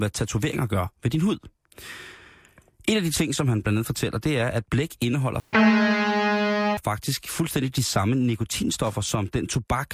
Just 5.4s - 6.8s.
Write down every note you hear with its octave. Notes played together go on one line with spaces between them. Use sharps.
G#3 A3